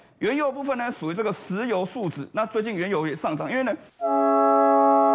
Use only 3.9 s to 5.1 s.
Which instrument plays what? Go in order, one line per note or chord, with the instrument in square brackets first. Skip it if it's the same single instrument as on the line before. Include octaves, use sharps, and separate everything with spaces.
[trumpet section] C#4 G#4 C#5 E5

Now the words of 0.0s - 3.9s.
原油部分呢，属于这个石油树脂。那最近原油也上涨，因为呢